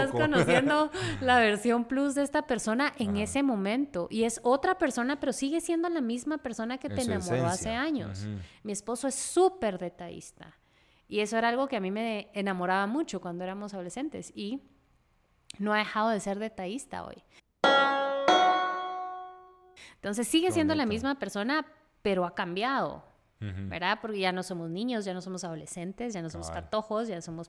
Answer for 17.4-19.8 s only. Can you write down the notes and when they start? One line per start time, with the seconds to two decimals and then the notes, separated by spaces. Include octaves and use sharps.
17.64 C#4
18.28 F#4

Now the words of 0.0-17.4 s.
Estás conociendo la versión plus de esta persona en ese momento. Y es otra persona, pero sigue siendo la misma persona que te enamoró hace años. Mi esposo es súper detallista. Y eso era algo que a mí me enamoraba mucho cuando éramos adolescentes. Y no ha dejado de ser detallista hoy.